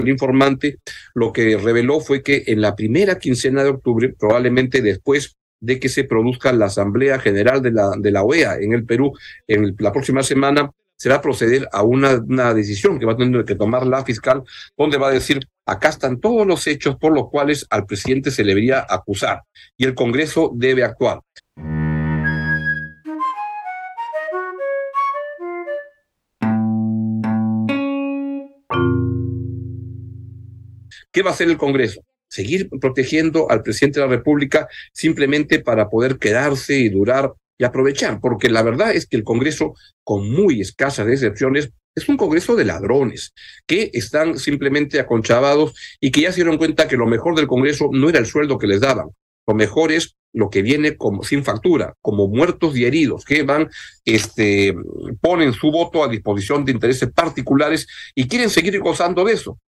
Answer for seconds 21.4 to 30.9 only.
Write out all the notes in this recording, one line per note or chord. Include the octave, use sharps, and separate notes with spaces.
D#2
G#6
D#4
C6
G#5
F#5
A#5
D#5
F#4
C#5
C#6
D5
F4
D5
A2
A2
C#4
F#2 A#2 D3 C4 F4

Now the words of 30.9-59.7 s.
¿Qué va a hacer el Congreso? Seguir protegiendo al presidente de la República simplemente para poder quedarse y durar y aprovechar, porque la verdad es que el Congreso, con muy escasas excepciones, es un Congreso de ladrones que están simplemente aconchavados y que ya se dieron cuenta que lo mejor del Congreso no era el sueldo que les daban, lo mejor es lo que viene como sin factura, como muertos y heridos, que van, este, ponen su voto a disposición de intereses particulares y quieren seguir gozando de eso.